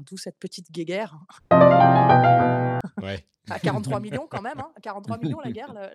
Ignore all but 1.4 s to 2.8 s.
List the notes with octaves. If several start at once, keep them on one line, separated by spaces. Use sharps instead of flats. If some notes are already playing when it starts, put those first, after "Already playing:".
C3 F3 D#5
D5
F5
C3 F3 G5
G#5
B2 G5
F5
B2